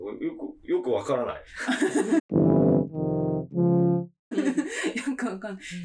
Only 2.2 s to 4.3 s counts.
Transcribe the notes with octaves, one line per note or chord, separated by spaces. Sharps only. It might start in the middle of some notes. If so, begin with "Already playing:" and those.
G1 F2 C3 E3
F2 C3 D#3
C#2 C#3 F3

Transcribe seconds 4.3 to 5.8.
よくわかんない。